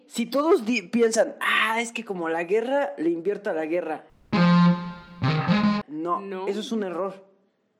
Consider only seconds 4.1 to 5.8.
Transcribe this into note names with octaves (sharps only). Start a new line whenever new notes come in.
G#3
F3
C3
D#3
F3
G#3
G#3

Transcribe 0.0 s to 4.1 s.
Si todos piensan, ah, es que como la guerra, le invierto a la guerra.